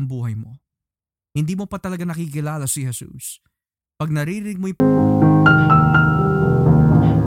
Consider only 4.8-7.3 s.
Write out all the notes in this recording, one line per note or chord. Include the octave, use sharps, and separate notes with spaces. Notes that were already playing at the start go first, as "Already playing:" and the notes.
Already playing: G#2 D#3 G#3 C4
G#2
D#3
F1 F6
D#2 E6
D#3 F6
G3
F1
D#2
A1